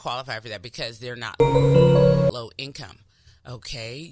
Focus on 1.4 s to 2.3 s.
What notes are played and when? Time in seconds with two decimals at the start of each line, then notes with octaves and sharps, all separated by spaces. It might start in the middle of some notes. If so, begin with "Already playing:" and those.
Already playing: C#3 A#4
1.55 B4
1.74 F3 B4
1.95 C#5